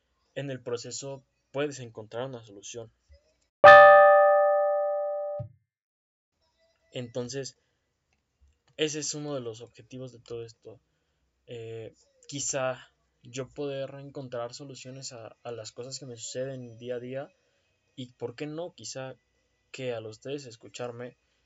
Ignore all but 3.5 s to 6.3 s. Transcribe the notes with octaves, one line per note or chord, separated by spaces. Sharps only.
D5 G5 D#6 A6